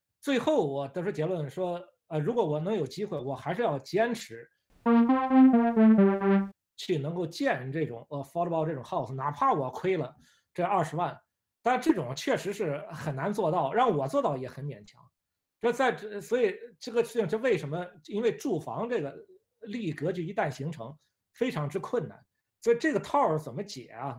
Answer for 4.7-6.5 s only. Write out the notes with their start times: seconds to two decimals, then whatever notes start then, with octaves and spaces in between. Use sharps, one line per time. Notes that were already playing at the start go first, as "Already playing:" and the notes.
4.86 A#3
5.09 C4
5.30 C4
5.53 A#3
5.76 A3
5.98 G3
6.21 G3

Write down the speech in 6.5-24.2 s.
去能够建这种 affordable 这种 house，哪怕我亏了 这二十万，但这种确实是很难做到，让我做到也很勉强。这在这，所以这个事情是为什么？因为住房这个利益格局一旦形成，非常之困难。所以这个套儿怎么解啊？